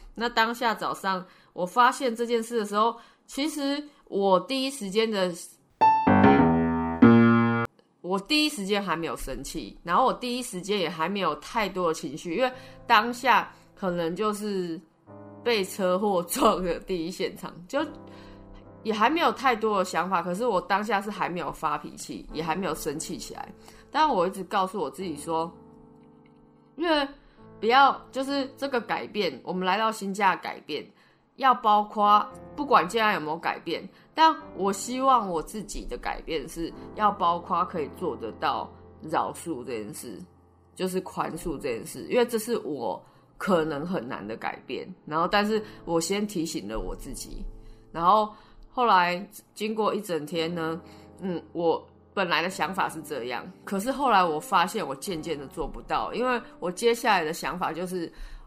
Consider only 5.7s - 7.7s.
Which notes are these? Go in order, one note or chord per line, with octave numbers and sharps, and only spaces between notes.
A5
G1
C#2
E2
A#2